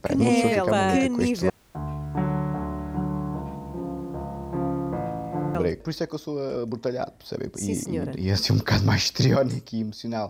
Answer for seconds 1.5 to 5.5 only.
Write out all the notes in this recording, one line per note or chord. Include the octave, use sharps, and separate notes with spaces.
D2
D3 F#3
D2
D3 F#3
C#2
C#3 F3
C#2
C#3 F3
A1
D3 F3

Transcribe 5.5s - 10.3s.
Labrego. Por isso é que eu sou abortalhado, percebe? Sim, e, senhora. E, e assim um bocado mais histriónico e emocional.